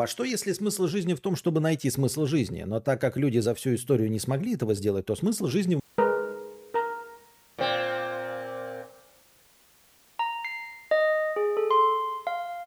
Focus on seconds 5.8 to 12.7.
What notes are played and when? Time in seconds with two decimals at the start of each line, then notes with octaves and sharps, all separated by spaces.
5.98 G#3 A#4 B4 A#5
6.74 A#4 A#5
7.58 A#2 C4
10.19 A#5
10.45 C7
10.91 D#5
11.36 G#4
11.57 A4
11.71 C6
12.27 F5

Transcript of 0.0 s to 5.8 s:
А что если смысл жизни в том, чтобы найти смысл жизни? Но так как люди за всю историю не смогли этого сделать, то смысл жизни в